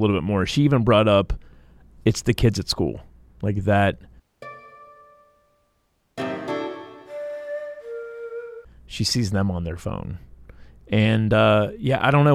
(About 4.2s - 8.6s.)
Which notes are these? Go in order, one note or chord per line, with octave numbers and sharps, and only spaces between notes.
D5
F#2 A2 D#3 C4 G4 E5
D4 E4 F#4 A4
D5
A#4